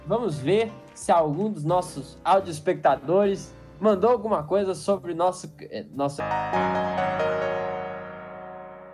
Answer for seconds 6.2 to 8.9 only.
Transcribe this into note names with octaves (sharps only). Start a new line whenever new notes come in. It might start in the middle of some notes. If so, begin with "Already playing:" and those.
Already playing: G#1 D#5 G#5
F#5 A#5
F#2 F#3 D#5 G#5
D#5 G#5
G#1 C#5 F#5
A#4 D#5
C#5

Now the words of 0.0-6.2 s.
Vamos ver se algum dos nossos áudio espectadores mandou alguma coisa sobre nosso, eh, nosso